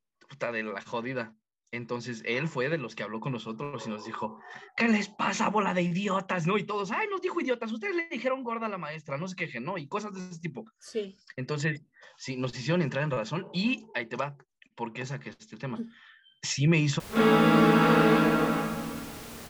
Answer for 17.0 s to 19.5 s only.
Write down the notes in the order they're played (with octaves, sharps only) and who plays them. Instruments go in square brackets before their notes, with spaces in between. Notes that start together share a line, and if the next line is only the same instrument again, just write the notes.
[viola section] D#3 E3 A3 A#3 C#4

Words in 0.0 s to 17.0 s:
puta de la jodida. Entonces él fue de los que habló con nosotros y nos dijo, ¿qué les pasa, bola de idiotas? ¿No? Y todos, ay, nos dijo idiotas, ustedes le dijeron gorda a la maestra, no se quejen, ¿no? Y cosas de ese tipo. Sí. Entonces, sí, nos hicieron entrar en razón y ahí te va, ¿por qué saqué este tema? Sí me hizo